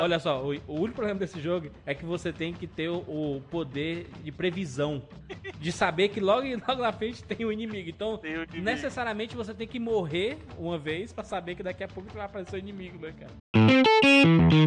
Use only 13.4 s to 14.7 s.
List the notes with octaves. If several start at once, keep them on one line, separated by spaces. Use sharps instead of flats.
A2
C4
A4
C#4
E3
E2
D#3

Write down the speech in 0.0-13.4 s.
Olha só, o, o único problema desse jogo é que você tem que ter o, o poder de previsão. De saber que logo, logo na frente tem o inimigo. Então, o inimigo. necessariamente você tem que morrer uma vez pra saber que daqui a pouco vai aparecer o inimigo, né, cara?